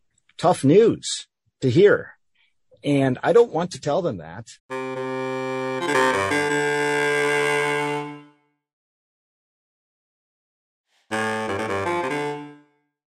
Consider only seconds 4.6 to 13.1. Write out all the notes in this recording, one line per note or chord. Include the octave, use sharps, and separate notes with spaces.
C3
C3
F3
D3
C3
G2
D3
D3
A2
G2
A2
G2
F3
C3
D3